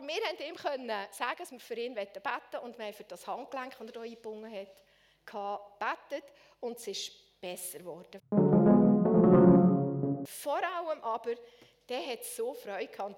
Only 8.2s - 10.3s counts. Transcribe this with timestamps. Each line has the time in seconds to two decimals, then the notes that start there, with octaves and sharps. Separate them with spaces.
8.32 G#3
8.37 D3 F#3
8.52 F3 G#3
8.66 G#3 B3
9.05 F#3 A3
9.14 F3 G#3
9.24 D3 F#3
9.33 C#3 F3
9.44 C#3
10.03 C#3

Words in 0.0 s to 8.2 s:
wir konnten ihm können sagen, dass wir für ihn beten wollen und wir haben für das Handgelenk, das er hier eingebunden hat, gebetet und es ist besser geworden.